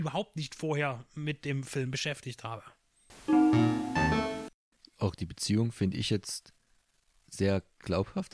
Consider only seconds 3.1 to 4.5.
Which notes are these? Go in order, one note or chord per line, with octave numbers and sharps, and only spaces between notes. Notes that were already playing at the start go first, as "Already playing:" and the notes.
C4 D#4
A#2
D#2 A5
A3